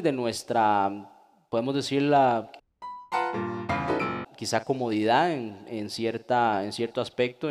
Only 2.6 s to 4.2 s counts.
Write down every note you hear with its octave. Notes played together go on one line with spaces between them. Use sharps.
B5
F4 B4 F#5 A5 A#5 C6
G2 A#2
G1 E2 C#3 F5 B5
C#4 D#4 E4 F#4 A4 B4
F#1 A#2 E6 D7